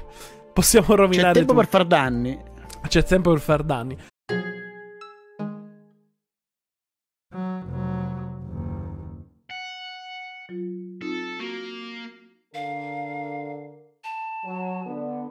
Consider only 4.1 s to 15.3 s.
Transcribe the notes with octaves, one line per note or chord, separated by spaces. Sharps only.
B2 F3 F#3 G#4
E6
D#3 G#3
F#3
F1 F#3
F#1 D#2
F#5
F#3 F4
C4 D#4 F4 A4
A#3 F#4 C#6
D3 A#4 F5
A5
F#3
D3 B3